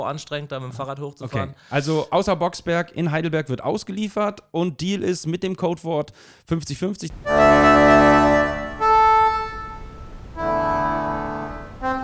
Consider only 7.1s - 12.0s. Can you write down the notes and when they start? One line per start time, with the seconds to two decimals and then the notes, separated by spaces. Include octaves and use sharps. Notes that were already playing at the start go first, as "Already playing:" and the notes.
7.25 D2 D3 A3 D5
7.37 E5
7.50 D5
7.62 E5
7.75 D5
7.87 E5
7.99 D5
8.11 E5
8.24 D5
8.81 A4
10.36 E2 D3 A3 E4
11.82 C4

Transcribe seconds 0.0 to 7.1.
anstrengend, da mit dem Fahrrad hochzufahren. Okay. Also außer Boxberg in Heidelberg wird ausgeliefert und Deal ist mit dem Codewort 50-50,